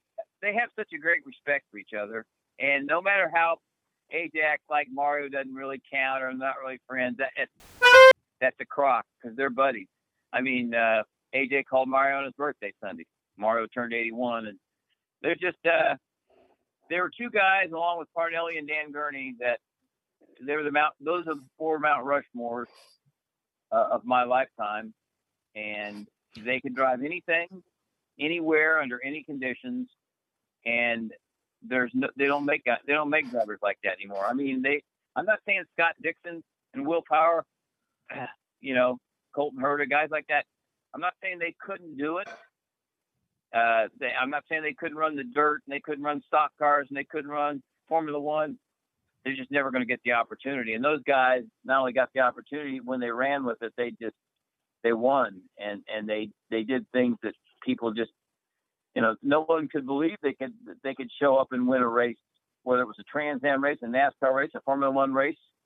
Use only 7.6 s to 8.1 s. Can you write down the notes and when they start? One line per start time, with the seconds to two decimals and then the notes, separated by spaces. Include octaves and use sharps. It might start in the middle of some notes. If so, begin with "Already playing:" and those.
7.83 B4
7.93 C5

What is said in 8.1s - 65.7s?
that's a crock because they're buddies. I mean, uh, AJ called Mario on his birthday Sunday. Mario turned 81, and they're just uh, there were two guys along with Parnelli and Dan Gurney that they were the Mount. Those are the four Mount Rushmores uh, of my lifetime, and they could drive anything, anywhere, under any conditions, and there's no, they don't make they don't make drivers like that anymore. I mean, they. I'm not saying Scott Dixon and Will Power, you know, Colton Herta, guys like that. I'm not saying they couldn't do it. Uh, they, I'm not saying they couldn't run the dirt and they couldn't run stock cars and they couldn't run Formula One. They're just never going to get the opportunity. And those guys not only got the opportunity when they ran with it, they just they won and and they they did things that people just you know no one could believe they could they could show up and win a race, whether it was a Trans Am race, a NASCAR race, a Formula One race,